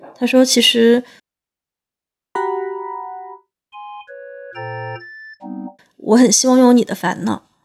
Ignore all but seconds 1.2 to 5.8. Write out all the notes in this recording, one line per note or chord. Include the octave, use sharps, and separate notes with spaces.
F#4 G4 F#5 A#5 B5
G#5 C6
B4 C#5
A#2 A4 C5 G5 A#5 A6
A6
G3 B3 C4 D#4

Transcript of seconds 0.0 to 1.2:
他说：“其实